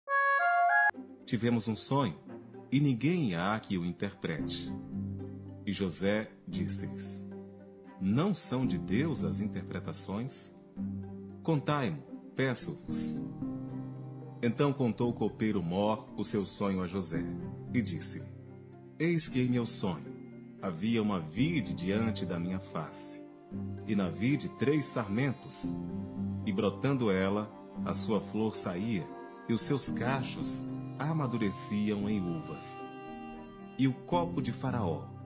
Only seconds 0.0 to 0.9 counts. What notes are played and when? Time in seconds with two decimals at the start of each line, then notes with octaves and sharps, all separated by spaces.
0.09 C#5
0.40 F5
0.70 G#5